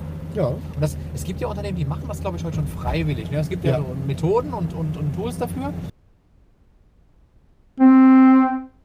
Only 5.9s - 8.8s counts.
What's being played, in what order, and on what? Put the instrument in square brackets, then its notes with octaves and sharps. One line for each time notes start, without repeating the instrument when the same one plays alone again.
[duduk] C4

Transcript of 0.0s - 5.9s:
Ja, Und das, es gibt ja Unternehmen, die machen das, glaube ich, heute schon freiwillig. Ne? Es gibt ja, Ja. so Methoden und, und, und Tools dafür,